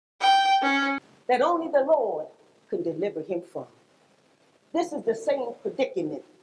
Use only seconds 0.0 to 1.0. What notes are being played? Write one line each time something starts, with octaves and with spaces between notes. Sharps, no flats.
G5
C#4